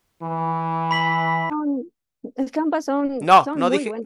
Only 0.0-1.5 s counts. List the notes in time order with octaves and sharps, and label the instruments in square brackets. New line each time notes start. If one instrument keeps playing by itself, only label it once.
[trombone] E3
[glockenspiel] B5 B6 F#7